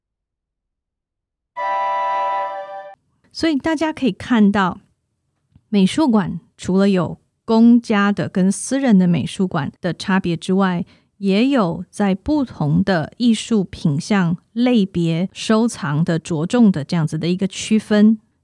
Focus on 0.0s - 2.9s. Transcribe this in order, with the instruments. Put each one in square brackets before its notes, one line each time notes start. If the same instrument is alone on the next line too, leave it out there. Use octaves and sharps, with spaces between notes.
[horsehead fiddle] D5 G5 [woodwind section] E5 F5 B5